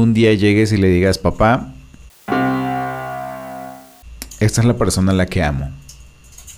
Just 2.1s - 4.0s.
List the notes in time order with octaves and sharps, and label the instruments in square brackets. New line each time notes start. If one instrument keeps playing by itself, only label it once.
[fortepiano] C2 C3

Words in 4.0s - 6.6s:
esta es la persona a la que amo?